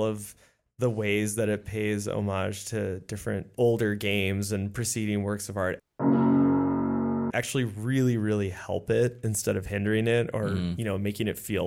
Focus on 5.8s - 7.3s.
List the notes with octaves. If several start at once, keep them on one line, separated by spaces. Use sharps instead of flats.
F#1 F#2 C#3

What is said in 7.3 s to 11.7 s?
actually really really help it instead of hindering it or you know making it feel